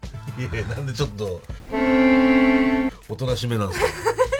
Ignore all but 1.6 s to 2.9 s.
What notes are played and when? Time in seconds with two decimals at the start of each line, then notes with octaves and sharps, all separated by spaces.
1.73 A3 C4 C#4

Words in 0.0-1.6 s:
いやなんでちょっと